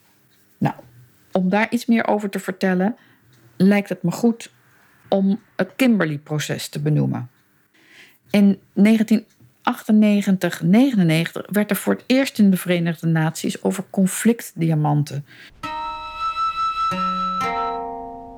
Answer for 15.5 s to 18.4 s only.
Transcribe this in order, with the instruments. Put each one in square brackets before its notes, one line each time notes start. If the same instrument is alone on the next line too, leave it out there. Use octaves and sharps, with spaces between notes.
[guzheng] D#4 D#5 [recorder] E6
[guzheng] F#3
A#3 C4